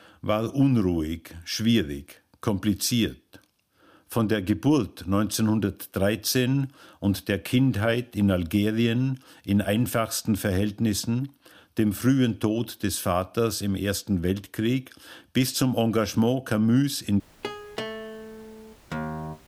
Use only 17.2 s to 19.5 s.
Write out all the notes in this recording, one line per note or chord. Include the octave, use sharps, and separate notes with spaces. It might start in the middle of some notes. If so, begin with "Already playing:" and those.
G#4
A3
D#2